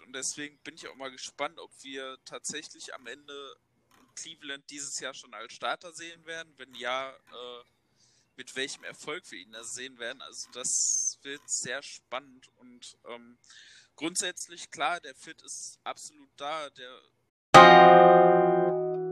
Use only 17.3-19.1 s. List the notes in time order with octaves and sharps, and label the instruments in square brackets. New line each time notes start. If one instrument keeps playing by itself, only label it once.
[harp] E3 F#4 [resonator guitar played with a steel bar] F3 C4 [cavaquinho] D#5 [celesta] G5 G#5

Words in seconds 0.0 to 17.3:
Und deswegen bin ich auch mal gespannt, ob wir tatsächlich am Ende Cleveland dieses Jahr schon als Starter sehen werden. Wenn ja, äh, mit welchem Erfolg wir ihn da sehen werden. Also das wird sehr spannend und ähm, grundsätzlich klar, der Fit ist absolut da, der